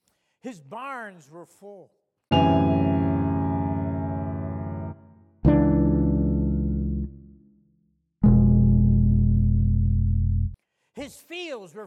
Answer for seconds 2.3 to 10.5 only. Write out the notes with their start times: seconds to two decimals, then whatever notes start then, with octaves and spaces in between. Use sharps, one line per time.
2.31 D1 F#2 C3 E3 G#5 F7
5.45 C#2 E3 D4
8.23 F1 B2 G#3